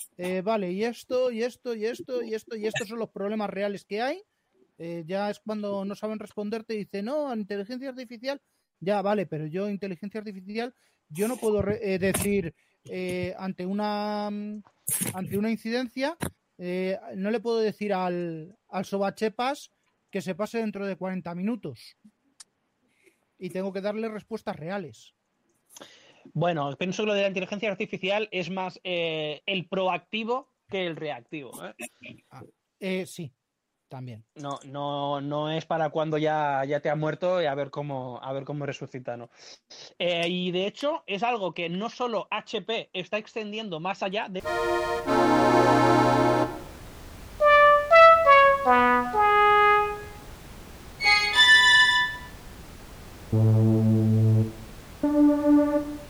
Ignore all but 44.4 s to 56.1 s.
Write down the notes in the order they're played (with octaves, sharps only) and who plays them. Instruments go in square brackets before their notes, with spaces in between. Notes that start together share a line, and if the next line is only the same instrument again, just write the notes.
[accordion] F4 A#4 D#5
B2 C#4 D#4 F4 A4
[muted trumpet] D5
E5
C#5
B3
G#4
[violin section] G#4 C7 C#7
B5 A6
[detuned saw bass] A2
D4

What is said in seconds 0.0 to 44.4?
eh, vale y esto y esto y esto y esto y estos son los problemas reales que hay eh, ya es cuando no saben responderte y dice no inteligencia artificial ya vale pero yo inteligencia artificial yo no puedo re- eh, decir eh, ante una mm, ante una incidencia eh, no le puedo decir al, al Sobachepas que se pase dentro de 40 minutos. Y tengo que darle respuestas reales. Bueno, pienso que lo de la inteligencia artificial es más eh, el proactivo que el reactivo. Eh, sí, también. No, no, no es para cuando ya, ya te ha muerto y a ver cómo, a ver cómo resucita, ¿no? Eh, y de hecho, es algo que no solo HP está extendiendo más allá, de